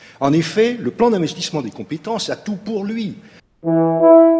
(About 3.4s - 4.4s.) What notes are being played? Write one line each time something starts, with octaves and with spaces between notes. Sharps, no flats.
E3
E4